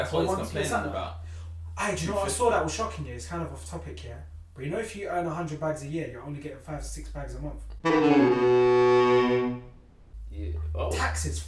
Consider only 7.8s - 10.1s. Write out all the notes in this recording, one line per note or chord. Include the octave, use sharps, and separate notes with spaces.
E3
D#3
D3
C#3
B2
B2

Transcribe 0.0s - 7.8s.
That's what he's complaining about. Hey, do you know I saw that was shocking you? It's kind of off topic here. But you know, if you earn hundred bags a year, you're only getting five to six bags a month.